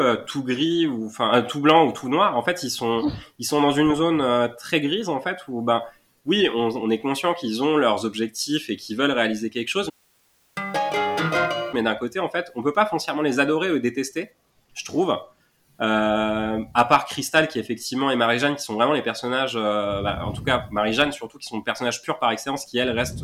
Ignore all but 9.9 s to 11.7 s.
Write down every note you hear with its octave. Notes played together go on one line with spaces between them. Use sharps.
G3
C#5 D#5 G#5
G2 G#4 D5
E2 A2 D#3 E3 G#3
A#2 F4 C5 D#5
D5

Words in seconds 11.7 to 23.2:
mais d'un côté, en fait, on peut pas foncièrement les adorer ou détester je trouve. Euh, à part Crystal qui effectivement et Marie-Jeanne qui sont vraiment les personnages, euh, bah, en tout cas Marie-Jeanne surtout qui sont le personnage pur par excellence qui elle reste